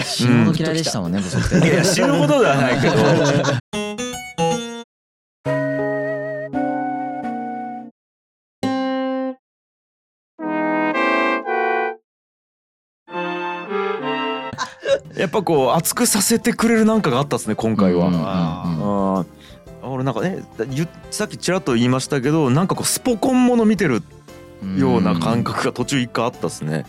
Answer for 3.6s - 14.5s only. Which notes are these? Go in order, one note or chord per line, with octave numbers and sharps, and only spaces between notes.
G#3
B3
F#5
E3
A#3
C#3 B4 D#5
G#4
C4 D4 F#5
A#3 F#5
C4
E3 G#3 B3 D#4
A3 B3 C#4 E4 G4 C5
A#3 F4 F#4 A4 B4 G5
F3 D#4 A5
G3 G#4 A4
D3 C4 E5 A#5